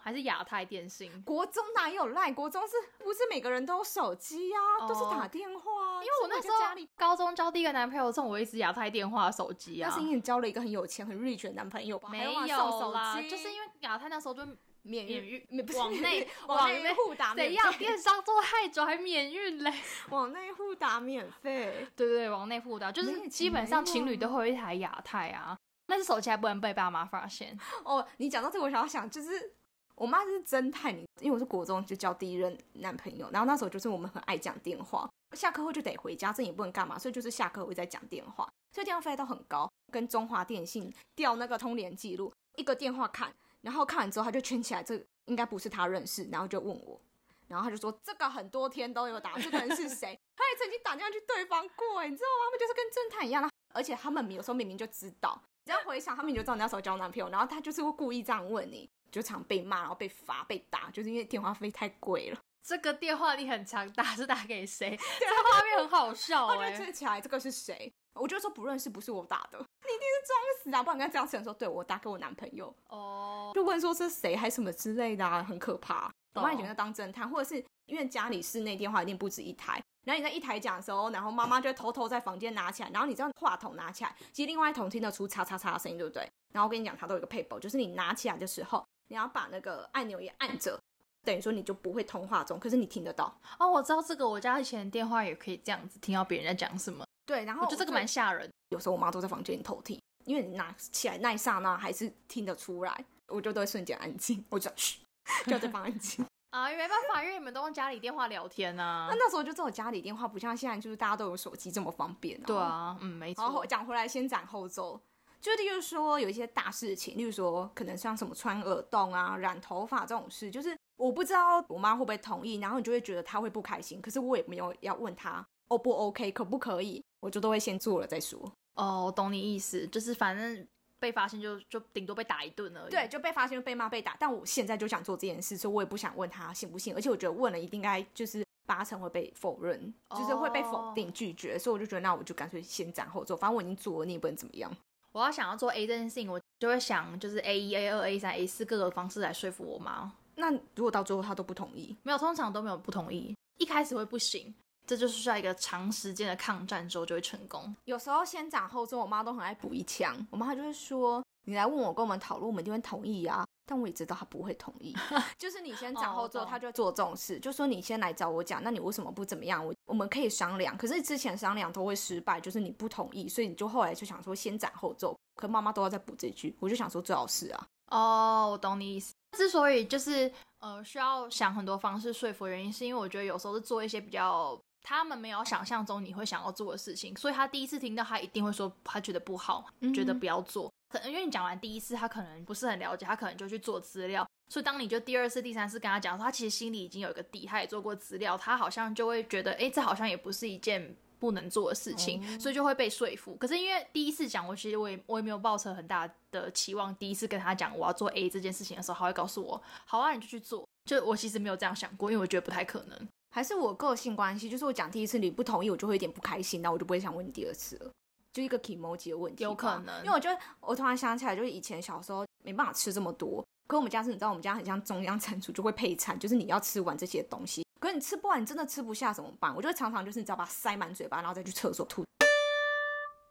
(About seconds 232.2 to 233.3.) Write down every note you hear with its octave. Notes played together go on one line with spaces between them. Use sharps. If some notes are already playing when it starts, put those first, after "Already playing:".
D5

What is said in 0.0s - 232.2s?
还是亚太电信？国中哪有赖？国中是不是每个人都有手机呀、哦都是打电话啊。因为我那时候 高中交第一个男朋友送我一只亚太电话手机啊那是，因为你交了一个很有钱、很 rich 的男朋友吧？没有啦，机就是因为亚太那时候就免免运是往内往内互打免怎样？电商做太久还免运嘞？往内互打免费。对对对，往内互打，就是基本上情侣都会有一台亚太啊，但是手机还不能被爸妈发现。哦，你讲到这个，我想要想，就是我妈是侦探，你因为我是国中就交第一任男朋友，然后那时候就是我们很爱讲电话，下课后就得回家，这也不能干嘛，所以就是下课会再讲电话，所以电话费都很高，跟中华电信调那个通联记录，一个电话看，然后看完之后他就圈起来，这应该不是他认识，然后就问我。然后他就说：“这个很多天都有打，这个人是谁？他也曾经打电话去对方过，你知道吗？他们就是跟侦探一样的，而且他们有时候明明就知道，只要回想，他们就知道你那时候交男朋友，然后他就是会故意这样问你，就常被骂，然后被罚、被打，就是因为电话费太贵了。这个电话你很常打是打给谁？这个画面很好笑哎、 他就追起来这个是谁？我就说不认识，不是我打的， 你一定是装死啊！不然跟这样子说，对我打给我男朋友，哦，就问说是谁还什么之类的、啊，很可怕。我妈以前在当侦探，或者是因为家里室内电话一定不止一台，然后你在一台讲的时候，然后妈妈就会偷偷在房间拿起来，然后你这样话筒拿起来，其实另外一筒听得出叉叉叉的声音，对不对？然后我跟你讲，它都有一个配宝，就是你拿起来的时候，你要把那个按钮也按着，等于说你就不会通话中，可是你听得到。哦，我知道这个，我家以前电话也可以这样子听到别人在讲什么。对，然后我觉得这个蛮吓人。有时候我妈都在房间里偷听，因为你拿起来那一刹那还是听得出来，我就都会瞬间安静，我就嘘，就在放安静。啊，没办法，因为你们都用家里电话聊天啊。那那时候就只有家里电话，不像现在就是大家都有手机这么方便。对啊，嗯，没错。然后讲回来，先斩后奏，就例如说有一些大事情，例如说可能像什么穿耳洞啊、染头发这种事，就是我不知道我妈会不会同意，然后你就会觉得她会不开心，可是我也没有要问她 O 不 OK，可不可以，我就都会先做了再说。哦，我懂你意思，就是反正。被发现就就顶多被打一顿而已。对，就被发现就被骂被打。但我现在就想做这件事，所以我也不想问他信不信。而且我觉得问了一定应该就是八成会被否认，就是会被否定拒绝。所以我就觉得那我就干脆先斩后奏，反正我已经做了，你也不能怎么样。我要想要做 A 这件事情，我就会想就是 A 一、A 二、A 三、A 四各个方式来说服我妈。那如果到最后他都不同意，没有，通常都没有不同意。一开始会不行。这就是需要一个长时间的抗战之后就会成功。有时候先斩后奏，我妈都很爱补一枪。我妈就会说：“你来问我，跟我们讨论，我们一定会同意啊。”但我也知道她不会同意。就是你先斩后奏，她就会做这种事，就说你先来找我讲，那你为什么不怎么样？我我们可以商量。可是之前商量都会失败，就是你不同意，所以你就后来就想说先斩后奏。可妈妈都要再补这句，我就想说最好是啊。哦，我懂你意思。之所以就是呃需要想很多方式说服，原因是因为我觉得有时候是做一些比较。他们没有想象中你会想要做的事情，所以他第一次听到，他一定会说他觉得不好，觉得不要做。可能因为你讲完第一次，他可能不是很了解，他可能就去做资料。所以当你就第二次、第三次跟他讲，他其实心里已经有一个底，他也做过资料，他好像就会觉得，哎，这好像也不是一件不能做的事情，所以就会被说服。可是因为第一次讲，我其实我也我也没有抱持很大的期望。第一次跟他讲我要做 A 这件事情的时候，他会告诉我，好啊，你就去做。就我其实没有这样想过，因为我觉得不太可能。还是我个性关系，就是我讲第一次你不同意，我就会有点不开心，那我就不会想问你第二次了，就一个 emoji 的问题。有可能，因为我觉得我突然想起来，就是以前小时候没办法吃这么多，可我们家是，你知道我们家很像中央餐厨，就会配餐，就是你要吃完这些东西，可是你吃不完，你真的吃不下怎么办？我就常常就是你知道把它塞满嘴巴，然后再去厕所吐，